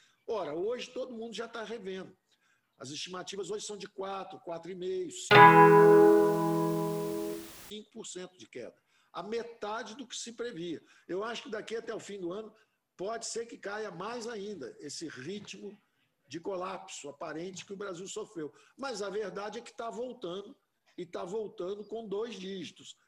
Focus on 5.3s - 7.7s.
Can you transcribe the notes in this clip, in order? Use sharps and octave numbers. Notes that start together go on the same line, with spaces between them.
E3 G#3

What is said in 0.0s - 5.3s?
Ora, hoje todo mundo já está revendo. As estimativas hoje são de 4%, 4,5%,